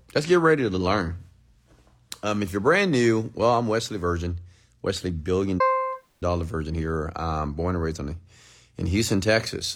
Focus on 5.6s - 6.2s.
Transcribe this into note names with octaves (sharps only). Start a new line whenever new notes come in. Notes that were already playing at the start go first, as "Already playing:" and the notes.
Already playing: C5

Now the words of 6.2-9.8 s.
Dollar Virgin here. I'm born and raised on the in Houston, Texas,